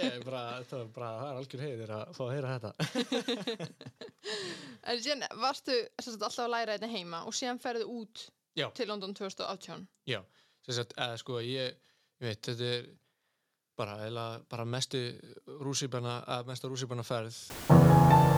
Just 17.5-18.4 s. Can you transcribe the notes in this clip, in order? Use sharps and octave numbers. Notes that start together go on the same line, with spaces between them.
F#1 E2 C#3 E3
G#5
A5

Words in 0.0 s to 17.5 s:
Ég er bara, þetta er bara, það er algjör heiður að fá að heyra þetta En síðan varstu alltaf að læra þetta heima og síðan ferðu út Já. til London 2018. Já, sagt, eða sko ég, ég veit, þetta er bara, eða, bara mestu rússipanna, að mesta rússipanna ferð